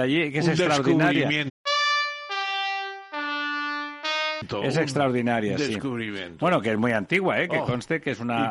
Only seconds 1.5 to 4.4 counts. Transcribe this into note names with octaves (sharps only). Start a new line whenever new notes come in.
D5
G4
D4
D#4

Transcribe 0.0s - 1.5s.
allí, que es Un extraordinaria.